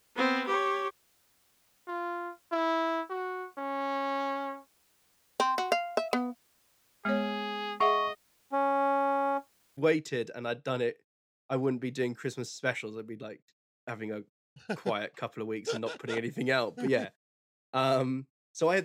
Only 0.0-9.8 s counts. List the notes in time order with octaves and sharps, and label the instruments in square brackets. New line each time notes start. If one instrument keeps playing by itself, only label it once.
[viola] B3 C4
G4 C#5
[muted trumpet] F4
E4
F#4
C#4
[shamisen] C4
F#4
F5
E5
B3
[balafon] G#3 B3 C#5 [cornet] G#4
[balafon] G#4 E5 F#5 [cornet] D#5 [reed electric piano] C#6
[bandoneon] C#4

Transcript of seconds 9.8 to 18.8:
waited and I'd done it, I wouldn't be doing Christmas specials. I'd be like having a quiet couple of weeks and not putting anything out. But yeah. Um, so I had